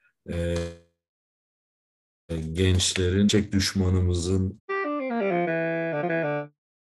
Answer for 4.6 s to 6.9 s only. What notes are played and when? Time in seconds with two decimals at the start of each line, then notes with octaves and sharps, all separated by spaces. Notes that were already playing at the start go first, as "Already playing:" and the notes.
4.69 G4
4.84 D4
5.00 C4
5.10 A#3
5.21 G3
5.31 F3
5.47 E3
5.93 D3
6.02 F3
6.09 E3
6.23 D3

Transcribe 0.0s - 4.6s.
e, gençlerin çek düşmanımızın